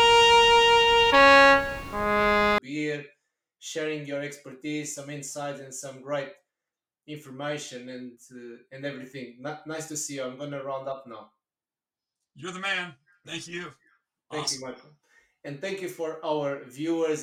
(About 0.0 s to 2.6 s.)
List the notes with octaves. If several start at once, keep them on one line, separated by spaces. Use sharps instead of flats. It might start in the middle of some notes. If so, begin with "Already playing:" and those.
Already playing: A#4
C#4
G#3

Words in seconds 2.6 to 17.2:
be here, sharing your expertise, some insights, and some great information and uh, and everything. N- nice to see you. I'm gonna round up now. You're the man. Thank you. Thank Awesome. you, Michael. And thank you for our viewers